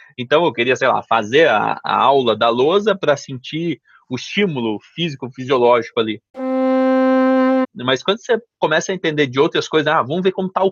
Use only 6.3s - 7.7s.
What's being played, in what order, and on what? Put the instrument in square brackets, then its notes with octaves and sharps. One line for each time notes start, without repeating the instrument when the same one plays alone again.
[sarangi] C4